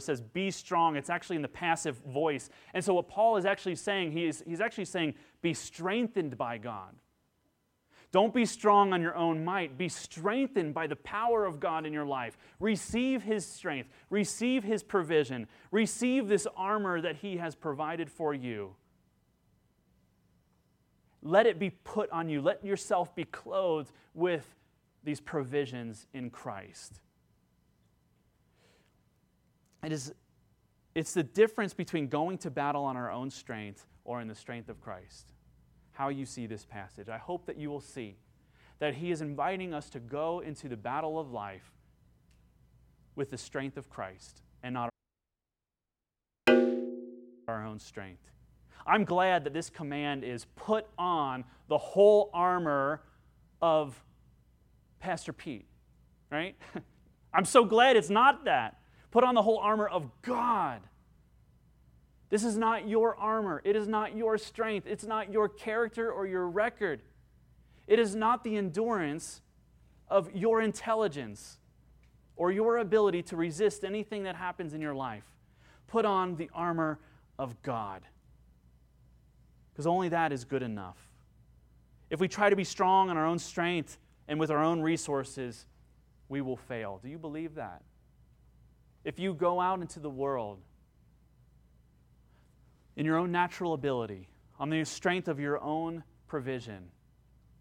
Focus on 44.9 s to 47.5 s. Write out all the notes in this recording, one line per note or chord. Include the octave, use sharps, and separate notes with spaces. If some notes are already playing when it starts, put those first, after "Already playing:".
B3 F4 F#4 A#4 C5 D#5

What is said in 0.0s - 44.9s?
it says, be strong. It's actually in the passive voice. And so, what Paul is actually saying, he is, he's actually saying, be strengthened by God. Don't be strong on your own might. Be strengthened by the power of God in your life. Receive His strength. Receive His provision. Receive this armor that He has provided for you. Let it be put on you. Let yourself be clothed with these provisions in Christ. It is, it's the difference between going to battle on our own strength or in the strength of Christ how you see this passage. I hope that you will see that he is inviting us to go into the battle of life with the strength of Christ and not